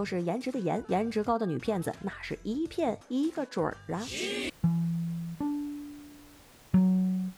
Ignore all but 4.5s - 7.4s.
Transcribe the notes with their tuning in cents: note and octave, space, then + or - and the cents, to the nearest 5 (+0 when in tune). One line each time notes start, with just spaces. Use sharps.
E3 +35
D4 -15
F#3 +5